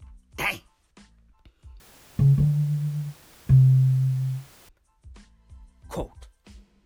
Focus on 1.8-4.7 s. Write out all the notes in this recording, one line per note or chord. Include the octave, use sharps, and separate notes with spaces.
C#3
D3 D#3
C3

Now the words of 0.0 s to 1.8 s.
Dang.